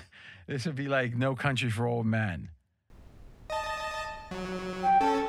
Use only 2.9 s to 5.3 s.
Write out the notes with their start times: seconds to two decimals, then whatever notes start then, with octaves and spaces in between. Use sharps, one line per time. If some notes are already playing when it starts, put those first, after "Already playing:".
3.50 D#5 A5
4.31 F#3
4.83 G5
5.01 C#4 A4 A5